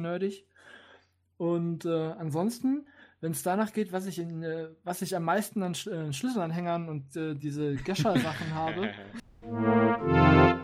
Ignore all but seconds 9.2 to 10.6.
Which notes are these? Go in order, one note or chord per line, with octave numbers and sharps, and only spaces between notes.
A2 A#3
F2 C3 D#3 F4 A4